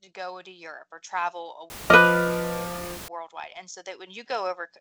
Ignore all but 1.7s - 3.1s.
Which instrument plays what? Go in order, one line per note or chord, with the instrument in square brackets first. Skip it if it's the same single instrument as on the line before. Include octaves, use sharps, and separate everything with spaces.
[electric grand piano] F3 D6 F6 [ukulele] B4 D#5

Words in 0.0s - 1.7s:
go to Europe or travel